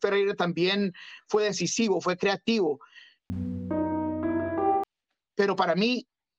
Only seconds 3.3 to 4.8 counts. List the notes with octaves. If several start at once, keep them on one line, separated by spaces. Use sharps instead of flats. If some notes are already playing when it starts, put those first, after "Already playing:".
Already playing: F#2 F#3 B3
D#4
E4
E4
G4